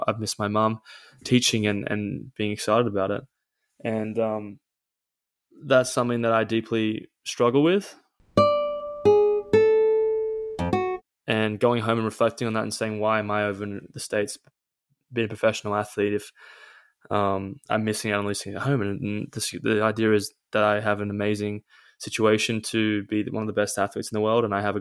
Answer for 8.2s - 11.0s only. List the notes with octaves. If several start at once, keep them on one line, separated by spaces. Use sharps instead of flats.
D5
G#4
A4
F2
F#4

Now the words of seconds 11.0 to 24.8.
and going home and reflecting on that and saying, why am I over in the States being a professional athlete if um, I'm missing out on losing at home? And, and this, the idea is that I have an amazing situation to be one of the best athletes in the world, and I have a